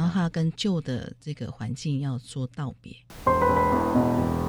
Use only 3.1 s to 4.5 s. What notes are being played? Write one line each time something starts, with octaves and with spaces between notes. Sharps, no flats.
E1 C5 C6
B4 B5
E1
B4 B5
E2
B2
E1